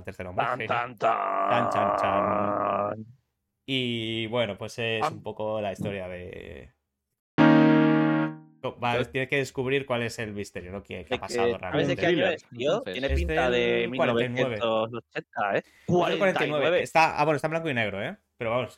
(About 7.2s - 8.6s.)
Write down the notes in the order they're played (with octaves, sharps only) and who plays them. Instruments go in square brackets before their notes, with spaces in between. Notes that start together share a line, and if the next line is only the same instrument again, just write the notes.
[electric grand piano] D#3 A#3 C#4 D#4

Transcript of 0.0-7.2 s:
el tercer hombre. Tan, tan, tan. Chan, chan, chan. Y bueno, pues es Ah. un poco la historia de.